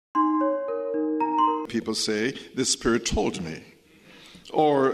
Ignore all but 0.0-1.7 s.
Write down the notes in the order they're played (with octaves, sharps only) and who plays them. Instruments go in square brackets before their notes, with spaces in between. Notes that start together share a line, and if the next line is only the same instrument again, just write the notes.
[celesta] D#4 C6
C#5
A#4
D#4
D#4 A#5
C6
A#4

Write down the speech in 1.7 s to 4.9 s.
people say, The Spirit told me, or